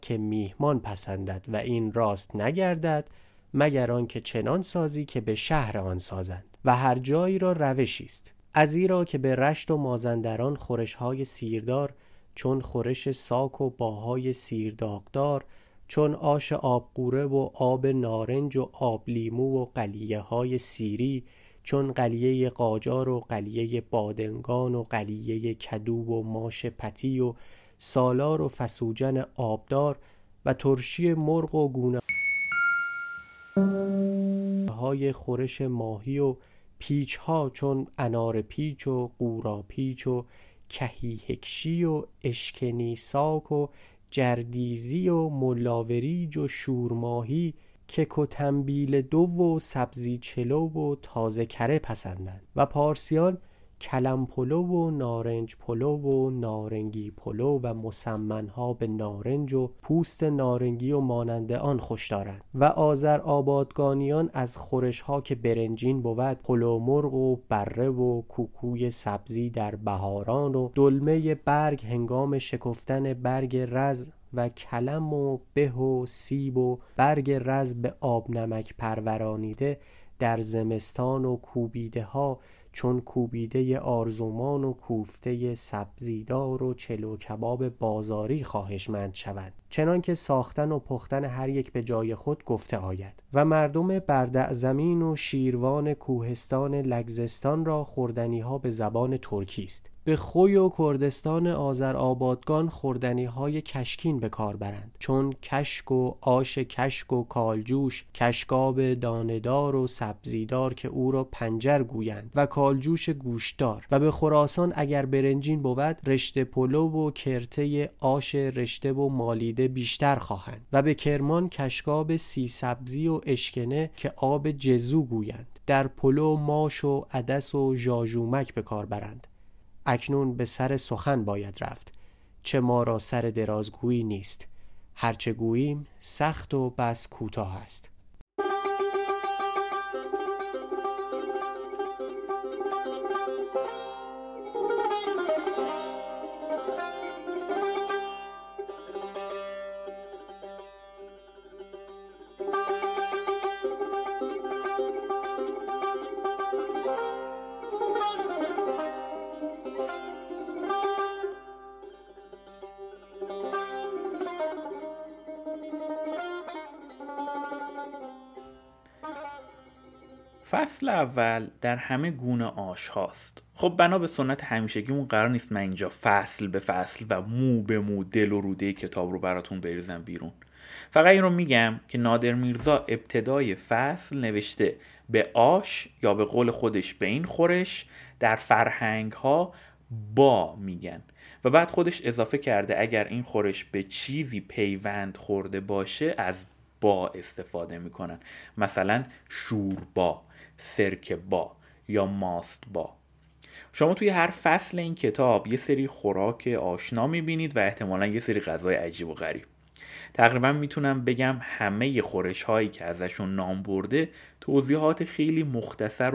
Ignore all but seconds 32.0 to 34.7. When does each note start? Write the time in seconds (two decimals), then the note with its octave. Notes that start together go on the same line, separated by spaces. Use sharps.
32.09 C#7
32.52 F6
33.57 G3